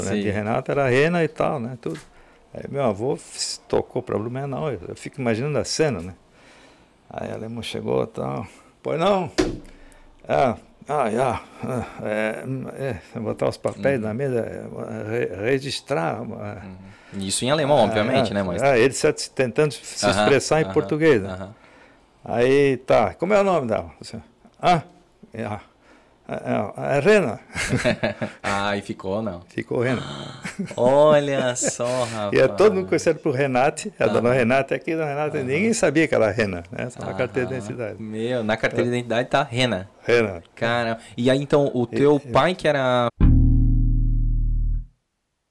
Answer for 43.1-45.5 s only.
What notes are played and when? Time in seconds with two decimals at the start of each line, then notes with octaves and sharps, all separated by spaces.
43.21 D#1 C4